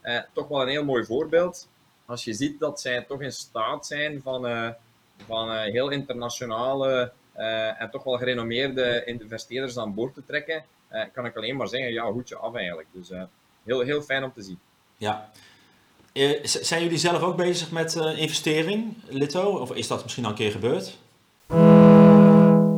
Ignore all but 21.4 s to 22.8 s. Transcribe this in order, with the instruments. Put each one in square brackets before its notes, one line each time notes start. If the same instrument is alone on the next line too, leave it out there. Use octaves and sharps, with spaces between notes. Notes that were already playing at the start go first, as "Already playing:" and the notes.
[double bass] E3 G#3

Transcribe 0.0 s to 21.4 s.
toch wel een heel mooi voorbeeld. Als je ziet dat zij toch in staat zijn van van uh, heel internationale uh, en toch wel gerenommeerde investeerders aan boord te trekken, uh, kan ik alleen maar zeggen, ja, hoedje af eigenlijk. Dus heel, heel fijn om te zien. Ja. zijn jullie zelf ook bezig met investering, Lito? Of is dat misschien al een keer gebeurd?